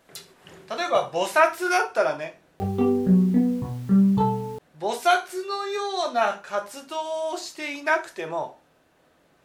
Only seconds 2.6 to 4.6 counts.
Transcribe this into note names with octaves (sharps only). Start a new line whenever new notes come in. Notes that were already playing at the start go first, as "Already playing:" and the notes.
Already playing: G2 G4
B3 G4
F#3
B3
B2
G3
B2 A4